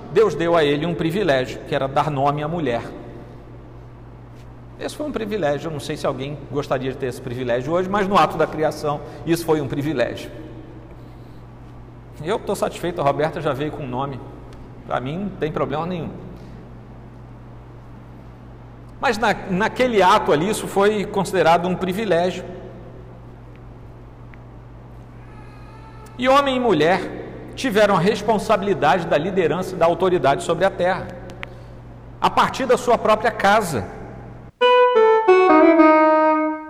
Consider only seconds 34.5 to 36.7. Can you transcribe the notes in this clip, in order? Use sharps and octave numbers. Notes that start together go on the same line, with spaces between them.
B4
A4
F#4
D#4
E4
D#4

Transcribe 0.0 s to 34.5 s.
Deus deu a ele um privilégio, que era dar nome à mulher. Esse foi um privilégio, eu não sei se alguém gostaria de ter esse privilégio hoje, mas no ato da criação, isso foi um privilégio. Eu estou satisfeito, a Roberta já veio com o nome, para mim não tem problema nenhum. Mas na, naquele ato ali, isso foi considerado um privilégio. E homem e mulher tiveram a responsabilidade da liderança e da autoridade sobre a terra, a partir da sua própria casa.